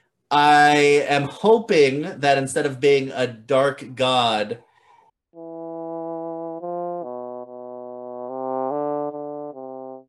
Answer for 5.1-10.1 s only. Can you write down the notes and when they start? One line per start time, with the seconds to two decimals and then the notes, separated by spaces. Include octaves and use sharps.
5.36 E3
6.61 F3
7.03 B2
7.46 B2
8.29 C3
8.71 D3
9.12 D3
9.54 C3